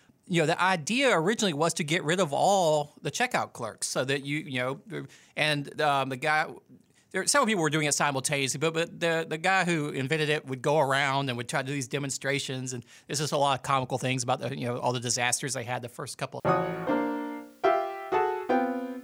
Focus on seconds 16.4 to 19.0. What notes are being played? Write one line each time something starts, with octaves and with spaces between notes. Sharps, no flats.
A1 F3 F#4 C#5 F#5 D#6
A#3 D4 C5
F4 G4 E5 F5 G5
F#4 G#4 A4 F#5 A5
B3 C4 F4 G5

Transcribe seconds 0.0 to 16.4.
you know, the idea originally was to get rid of all the checkout clerks, so that you you know, and um, the guy. There, several people were doing it simultaneously, but, but the, the guy who invented it would go around and would try to do these demonstrations, and there's just a lot of comical things about the, you know all the disasters they had the first couple